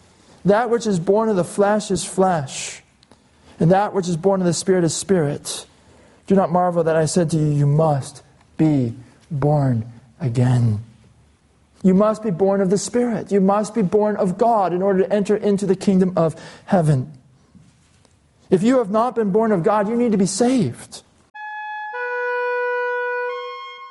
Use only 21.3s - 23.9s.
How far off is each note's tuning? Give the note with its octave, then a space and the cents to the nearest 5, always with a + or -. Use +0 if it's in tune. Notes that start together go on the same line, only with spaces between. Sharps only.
G#5 +35
B4 -10
C6 +45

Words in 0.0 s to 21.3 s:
That which is born of the flesh is flesh, and that which is born of the Spirit is spirit. Do not marvel that I said to you, You must be born again. You must be born of the Spirit. You must be born of God in order to enter into the kingdom of heaven. If you have not been born of God, you need to be saved.